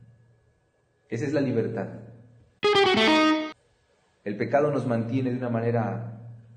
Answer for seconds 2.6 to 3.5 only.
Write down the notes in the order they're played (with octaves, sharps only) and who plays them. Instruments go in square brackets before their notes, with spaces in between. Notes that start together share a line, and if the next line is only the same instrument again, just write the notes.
[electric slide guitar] G#4
G4
F#4
A3
D#4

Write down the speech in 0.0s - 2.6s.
Esa es la libertad.